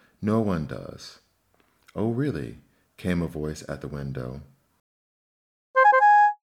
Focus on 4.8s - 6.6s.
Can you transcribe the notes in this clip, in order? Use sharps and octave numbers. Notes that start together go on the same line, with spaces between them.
C5
G#5
C5
G#5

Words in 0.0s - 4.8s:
No one does. Oh, really? came a voice at the window.